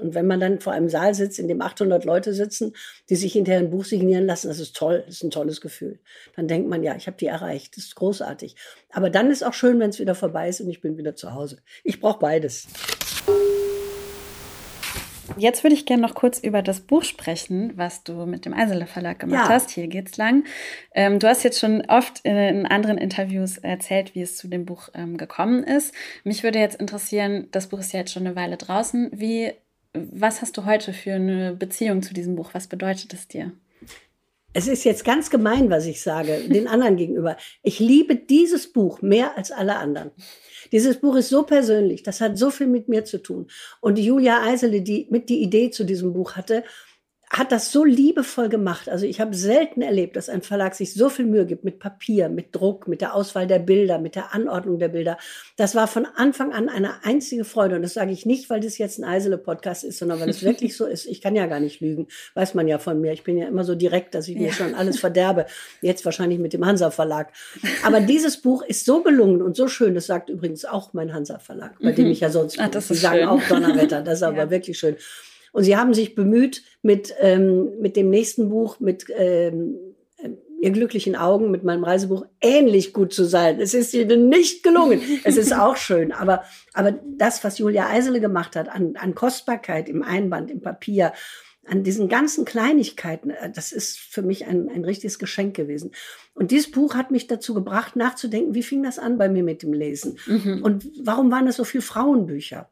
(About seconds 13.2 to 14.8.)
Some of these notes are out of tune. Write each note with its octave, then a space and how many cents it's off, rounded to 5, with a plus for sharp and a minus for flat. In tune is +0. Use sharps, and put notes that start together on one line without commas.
G4 +45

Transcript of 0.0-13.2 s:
Und wenn man dann vor einem Saal sitzt, in dem 800 Leute sitzen, die sich hinterher ein Buch signieren lassen, das ist toll, das ist ein tolles Gefühl. Dann denkt man, ja, ich habe die erreicht, das ist großartig. Aber dann ist auch schön, wenn es wieder vorbei ist und ich bin wieder zu Hause. Ich brauche beides.